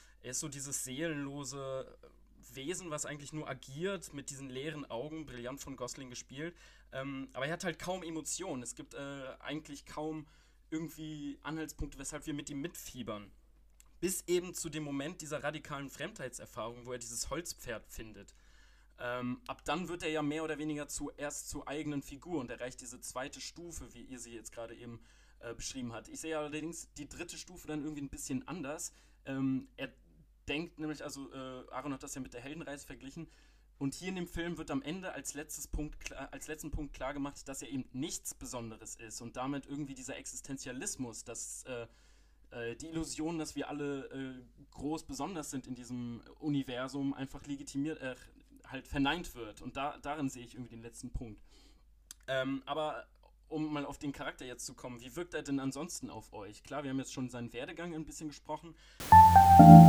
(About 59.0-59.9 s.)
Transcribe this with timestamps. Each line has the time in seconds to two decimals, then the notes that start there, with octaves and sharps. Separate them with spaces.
59.12 F2 A5
59.36 G5
59.59 E3 A3 D4 F5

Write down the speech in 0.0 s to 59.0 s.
Er ist so dieses seelenlose Wesen, was eigentlich nur agiert, mit diesen leeren Augen, brillant von Gosling gespielt. Ähm, aber er hat halt kaum Emotionen. Es gibt äh, eigentlich kaum irgendwie Anhaltspunkte, weshalb wir mit ihm mitfiebern. Bis eben zu dem Moment dieser radikalen Fremdheitserfahrung, wo er dieses Holzpferd findet. Ähm, ab dann wird er ja mehr oder weniger zuerst zur eigenen Figur und erreicht diese zweite Stufe, wie ihr sie jetzt gerade eben äh, beschrieben habt. Ich sehe allerdings die dritte Stufe dann irgendwie ein bisschen anders. Ähm, er denkt nämlich, also äh, Aaron hat das ja mit der Heldenreise verglichen. Und hier in dem Film wird am Ende als, letztes Punkt, als letzten Punkt klar gemacht, dass er eben nichts Besonderes ist und damit irgendwie dieser Existenzialismus, dass äh, äh, die Illusion, dass wir alle äh, groß besonders sind in diesem Universum, einfach legitimiert, äh, halt verneint wird. Und da, darin sehe ich irgendwie den letzten Punkt. Ähm, aber um mal auf den Charakter jetzt zu kommen, wie wirkt er denn ansonsten auf euch? Klar, wir haben jetzt schon seinen Werdegang ein bisschen gesprochen,